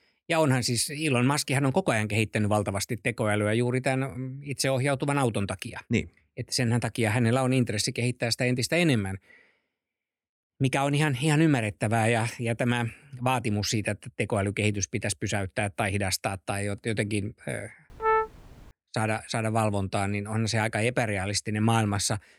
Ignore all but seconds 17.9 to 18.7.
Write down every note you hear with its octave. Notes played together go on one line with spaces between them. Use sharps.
A4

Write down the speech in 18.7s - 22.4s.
saada, saada valvontaan, niin on se aika epärealistinen maailmassa,